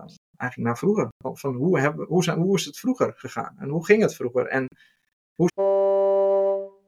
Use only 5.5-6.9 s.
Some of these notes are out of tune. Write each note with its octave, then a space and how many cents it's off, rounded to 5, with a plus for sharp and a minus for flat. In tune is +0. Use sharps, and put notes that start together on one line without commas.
G3 +0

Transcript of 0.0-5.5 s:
eigenlijk naar vroeger. Van hoe, hebben, hoe, zijn, hoe is het vroeger gegaan? En hoe ging het vroeger? En hoe